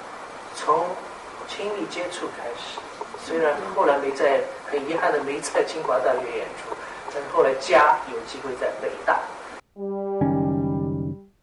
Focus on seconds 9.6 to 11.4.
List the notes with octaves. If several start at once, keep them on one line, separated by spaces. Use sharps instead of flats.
G3
F#1 D#3 C#4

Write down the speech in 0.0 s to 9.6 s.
从亲密接触开始，虽然后来没在，很遗憾的没在清华大学演出。但是后来家有机会在北大